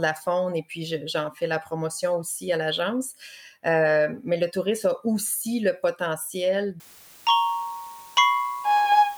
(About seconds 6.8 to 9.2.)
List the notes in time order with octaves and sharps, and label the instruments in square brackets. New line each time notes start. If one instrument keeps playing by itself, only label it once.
[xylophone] A#5 C#6 G7
B5 C#6 C7
[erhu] G#5